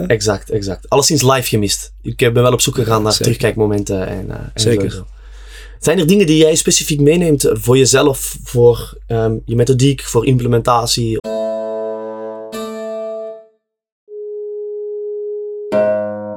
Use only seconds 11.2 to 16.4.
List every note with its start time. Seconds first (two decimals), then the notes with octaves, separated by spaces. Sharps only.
11.24 A2 A3
12.53 A3 A4 D5
14.11 G#4
15.72 G#2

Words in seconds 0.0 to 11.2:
exact, exact. Alleszins live gemist. Ik ben wel op zoek gegaan naar Zeker. terugkijkmomenten. En, en Zeker. zo. Zijn er dingen die jij specifiek meeneemt voor jezelf, voor ehm, je methodiek, voor implementatie